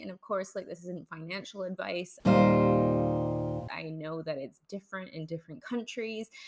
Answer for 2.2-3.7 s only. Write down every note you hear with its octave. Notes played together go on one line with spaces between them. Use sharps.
D#2 A#2 G3 D#4 F4 C5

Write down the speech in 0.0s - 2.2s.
And of course, like this isn't financial advice.